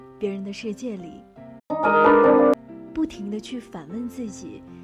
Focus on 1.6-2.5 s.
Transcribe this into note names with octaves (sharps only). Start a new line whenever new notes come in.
D#4
G#3 A#4 D#5
D4 A4 B4 D5
C4 D4
F5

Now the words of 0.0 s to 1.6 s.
别人的世界里？